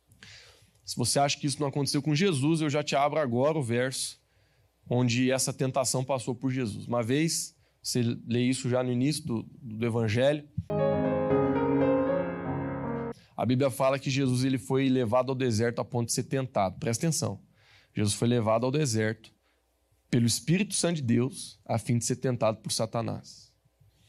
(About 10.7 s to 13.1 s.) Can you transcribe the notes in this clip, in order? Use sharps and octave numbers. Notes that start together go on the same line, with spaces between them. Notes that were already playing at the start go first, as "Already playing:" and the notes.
Already playing: D#3 G#3 D#5
C#5
F2
C5
C#2 G#4
A#4
C#3
C5
F3 C#5
C#2
A#3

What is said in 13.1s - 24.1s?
A Bíblia fala que Jesus ele foi levado ao deserto a ponto de ser tentado. Presta atenção. Jesus foi levado ao deserto pelo Espírito Santo de Deus a fim de ser tentado por Satanás.